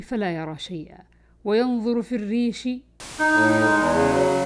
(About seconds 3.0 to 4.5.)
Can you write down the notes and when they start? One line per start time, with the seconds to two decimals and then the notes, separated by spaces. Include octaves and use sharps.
3.19 D#4
3.34 A2
3.49 D#4
3.65 G#3
3.80 E2
3.95 C#3
4.10 F#3
4.25 C#3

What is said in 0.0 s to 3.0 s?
فلا يرى شيئا وينظر في الريش